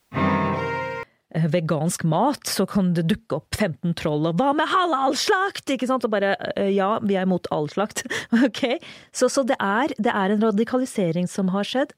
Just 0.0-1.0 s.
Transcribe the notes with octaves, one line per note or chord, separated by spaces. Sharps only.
F#2 C3 D#3 E3 G3 A3
A#4 C5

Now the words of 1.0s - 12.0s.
vegansk mat, så kan det dukke opp 15 troll og 'hva med halalslakt?' ikke sant? Og bare eh, 'ja, vi er imot all slakt'. ok? Så, så det, er, det er en radikalisering som har skjedd.